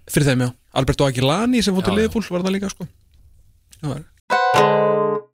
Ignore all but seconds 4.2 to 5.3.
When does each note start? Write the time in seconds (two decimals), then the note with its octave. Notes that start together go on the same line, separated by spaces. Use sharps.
4.30 B4 C5 F#5
4.54 D3 G3 G#3